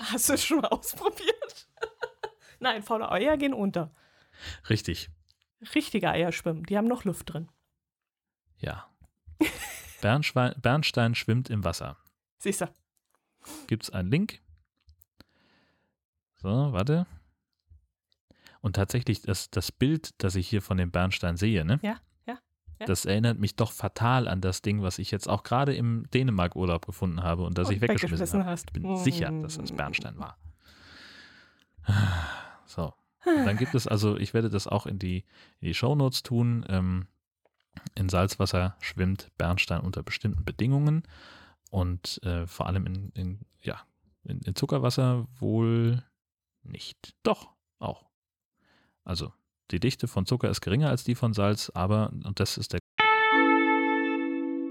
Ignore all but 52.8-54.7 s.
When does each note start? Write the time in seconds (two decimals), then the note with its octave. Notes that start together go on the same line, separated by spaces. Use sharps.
53.00 A4
53.32 C#4 E4 B4